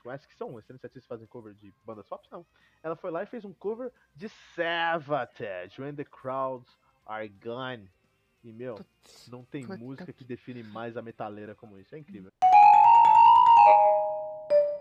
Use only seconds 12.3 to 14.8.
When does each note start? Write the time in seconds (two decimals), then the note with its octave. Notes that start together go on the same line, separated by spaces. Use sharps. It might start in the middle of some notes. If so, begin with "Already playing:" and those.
12.42 F#5
12.53 G#5
12.63 A5
12.74 A5
12.84 A#5
12.95 A5
13.05 A5
13.15 A#5
13.25 B5
13.36 B5
13.46 A#5
13.57 G#5
13.66 D#5
14.50 D5